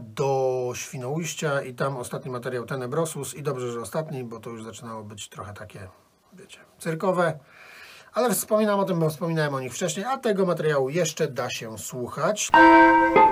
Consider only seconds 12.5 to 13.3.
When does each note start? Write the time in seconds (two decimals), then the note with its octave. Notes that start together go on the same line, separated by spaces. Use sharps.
12.54 E4 C5 A#5 G6
13.00 C5
13.16 G#4 A5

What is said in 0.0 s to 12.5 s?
do Świnoujścia i tam ostatni materiał Tenebrosus i dobrze, że ostatni, bo to już zaczynało być trochę takie, wiecie, cyrkowe. Ale wspominam o tym, bo wspominałem o nich wcześniej, a tego materiału jeszcze da się słuchać.